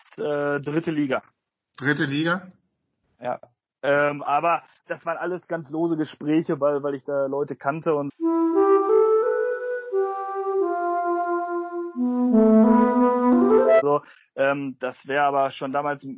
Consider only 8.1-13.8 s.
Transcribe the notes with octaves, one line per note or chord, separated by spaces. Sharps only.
E4
G4
G4
A4
B4
G4
F4
B3
A3
B3
B3
F4
G4
A4
C5
E5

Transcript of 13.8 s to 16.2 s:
so. Ähm, das wäre aber schon damals,